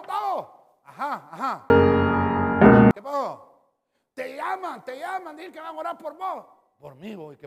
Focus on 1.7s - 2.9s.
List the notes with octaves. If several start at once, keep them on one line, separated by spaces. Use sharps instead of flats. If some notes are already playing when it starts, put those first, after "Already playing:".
Already playing: F#1 F2 C#3 G#4 A#4
C#2 B2 A#3